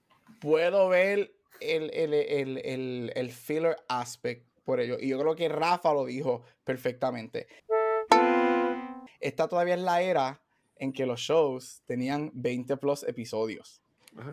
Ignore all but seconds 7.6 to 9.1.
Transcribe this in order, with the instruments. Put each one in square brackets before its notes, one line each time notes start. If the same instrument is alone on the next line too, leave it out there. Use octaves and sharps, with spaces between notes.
[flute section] A4 E5
[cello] B3 C4 [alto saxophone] F4 [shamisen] A4 [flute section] B4